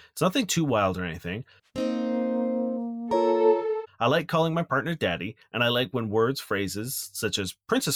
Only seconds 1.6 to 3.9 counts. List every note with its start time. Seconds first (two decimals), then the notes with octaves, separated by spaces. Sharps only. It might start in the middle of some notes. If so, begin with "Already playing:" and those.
1.76 A#3 C4 D#4 C5
3.11 F4 A4 A#4 C#5 A#5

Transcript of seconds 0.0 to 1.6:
It's nothing too wild or anything.